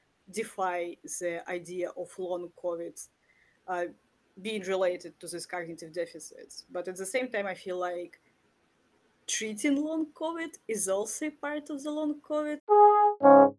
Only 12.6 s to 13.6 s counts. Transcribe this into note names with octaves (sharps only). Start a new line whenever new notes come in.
G#4
G#2 C#3 C#4